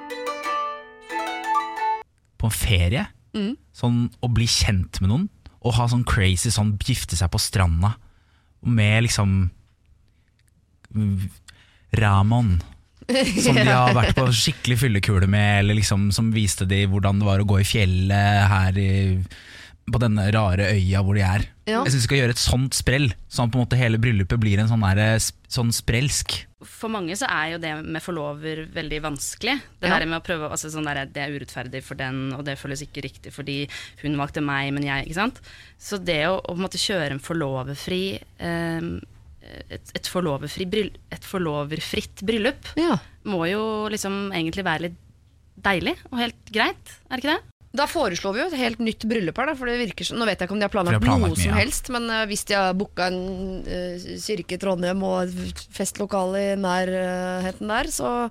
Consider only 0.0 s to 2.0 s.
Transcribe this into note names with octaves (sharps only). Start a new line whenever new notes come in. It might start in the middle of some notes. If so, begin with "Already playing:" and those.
Already playing: B3 D4
B4
D5
B3 E4 A4 D5
B3 E4 A4 A5
E5
F#5
A5
D6
B5
A3 F#4 A4 A5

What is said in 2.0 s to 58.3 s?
på en ferie. Mm. Sånn, og bli kjent med noen. Og ha sånn crazy sånn gifte seg på stranda med liksom Ramon. Som de har vært på skikkelig fyllekule med, eller liksom som viste de hvordan det var å gå i fjellet her i på denne rare øya hvor de er. Ja. Jeg syns vi skal gjøre et sånt sprell, sånn at på en måte hele bryllupet blir en sånn, der, eh, sånn sprelsk. For mange så er jo det med forlover veldig vanskelig. Det Ja. der med å prøve, altså sånn der, Det er urettferdig for den, og det føles ikke riktig fordi hun valgte meg, men jeg. ikke sant? Så det å, å på en måte kjøre en forloverfri eh, et, et, forloverfri bryll, et forloverfritt bryllup Ja. må jo liksom egentlig være litt deilig og helt greit, er det ikke det? Da foreslår vi jo et helt nytt bryllup her, da, for det virker som Nå vet jeg ikke om de har planlagt, de har planlagt noe som ja. helst, men uh, hvis de har booka en uh, kirke i Trondheim og et festlokale i nærheten der, så